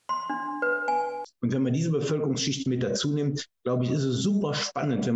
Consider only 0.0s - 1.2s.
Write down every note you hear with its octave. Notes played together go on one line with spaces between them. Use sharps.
C6
D4
B4
G#5